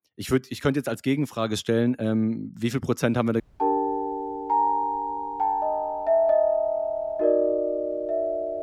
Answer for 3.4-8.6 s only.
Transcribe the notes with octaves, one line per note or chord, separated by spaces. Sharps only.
D4 G4 A#4 G5 A5
G#5 A#5
G5 A5
D#5
E5
D#5
D#4 F#4 A#4 D5 D#5
E5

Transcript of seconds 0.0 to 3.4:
ich, würd, ich könnte jetzt als Gegenfrage stellen, ähm, wie viel Prozent haben wir da